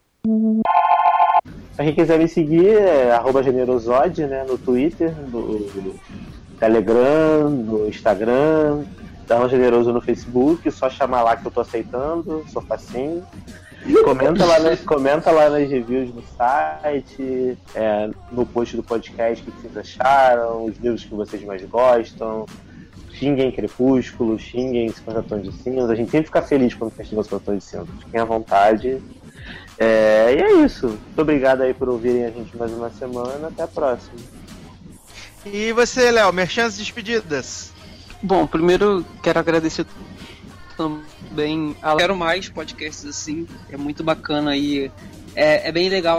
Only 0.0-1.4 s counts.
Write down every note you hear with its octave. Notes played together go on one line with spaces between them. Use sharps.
A3
F5 F#5 G#5 A5 C6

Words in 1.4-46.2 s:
Pra quem quiser me seguir, é arroba generosode, né, no Twitter, no, no Telegram, no Instagram, Darlan Generoso no Facebook, só chamar lá que eu tô aceitando, sou facinho. Comenta lá, nas, comenta lá nas reviews no site, é, no post do podcast o que vocês acharam, os livros que vocês mais gostam. Xinguem Crepúsculo, xinguem 50 Tons de Cinza. A gente sempre fica feliz quando festival 50 Tons de Cinza. Fiquem à vontade. É, e é isso. Muito obrigado aí por ouvirem a gente mais uma semana. Até a próxima. E você, Léo, merchans despedidas. Bom, primeiro quero agradecer também. a- Quero mais podcasts assim, é muito bacana aí. É, é bem legal